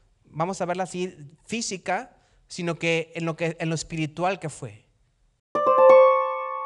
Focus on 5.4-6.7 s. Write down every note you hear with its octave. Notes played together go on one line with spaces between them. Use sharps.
D5
C5
A5
C#6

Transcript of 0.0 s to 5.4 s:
vamos a verla así, física, sino que en lo, que, en lo espiritual que fue.